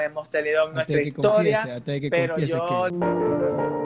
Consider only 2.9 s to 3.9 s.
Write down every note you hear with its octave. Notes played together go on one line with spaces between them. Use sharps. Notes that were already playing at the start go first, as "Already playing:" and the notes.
Already playing: F3
D4 A#4
A4
D3 D5
A4 C5
D3
A#4